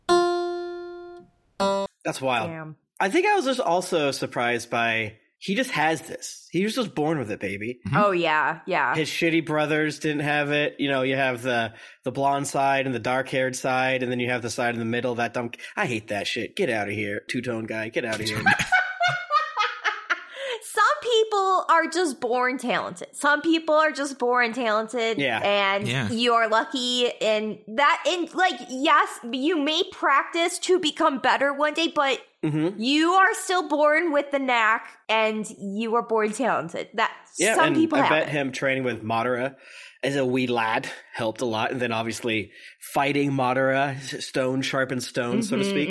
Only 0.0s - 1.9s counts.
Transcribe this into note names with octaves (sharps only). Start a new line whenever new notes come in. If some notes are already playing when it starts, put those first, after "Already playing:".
F4
G3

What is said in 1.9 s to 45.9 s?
That's wild. Damn. I think I was just also surprised by he just has this. He was just born with it, baby. Mm-hmm. Oh yeah, yeah. His shitty brothers didn't have it. You know, you have the the blonde side and the dark haired side, and then you have the side in the middle. That dumb. I hate that shit. Get out of here, two tone guy. Get out of here. Some people are just born talented. Some people are just born talented. Yeah. And Yeah. you are lucky in that in like yes, you may practice to become better one day, but hmm you are still born with the knack and you are born talented. That Yeah, some and people I have bet it. him training with Madara as a wee lad helped a lot, and then obviously fighting Madara, stone sharpened stone, so to Mhm, speak.